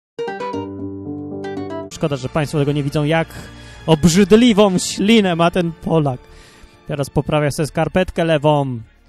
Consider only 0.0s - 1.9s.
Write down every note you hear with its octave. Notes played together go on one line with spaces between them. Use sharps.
A#4
G3 G4
B4
G2 A#4
G2
D3
G3
G4
G2 F#4
E4